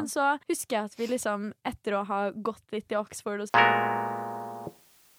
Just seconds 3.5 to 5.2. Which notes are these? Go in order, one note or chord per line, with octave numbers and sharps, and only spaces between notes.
A#2 G#3 A3 B3 F#4 A#4